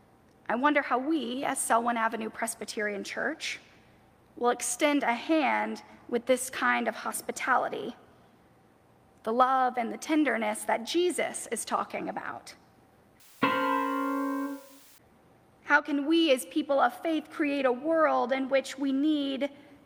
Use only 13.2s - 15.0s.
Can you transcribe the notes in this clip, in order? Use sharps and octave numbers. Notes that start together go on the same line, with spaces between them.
C#4 A#4 C5 A5 B5